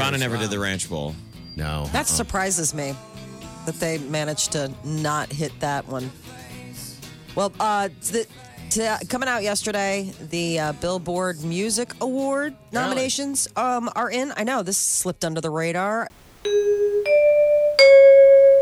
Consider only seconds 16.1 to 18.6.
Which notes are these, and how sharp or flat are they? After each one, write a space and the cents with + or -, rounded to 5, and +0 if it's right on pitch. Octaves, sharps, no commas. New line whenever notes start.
G#4 -20
D5 +10
C#5 -20